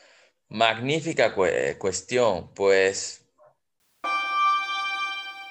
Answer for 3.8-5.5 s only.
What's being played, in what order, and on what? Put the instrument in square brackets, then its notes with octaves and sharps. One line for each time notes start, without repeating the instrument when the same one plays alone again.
[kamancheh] G5 [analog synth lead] D6